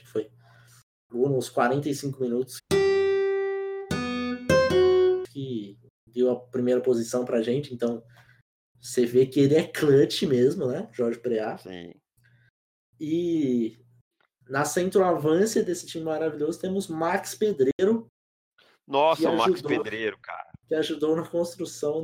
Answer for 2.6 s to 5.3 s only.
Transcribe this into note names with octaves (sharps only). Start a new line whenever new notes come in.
G4
B3
C5
F#4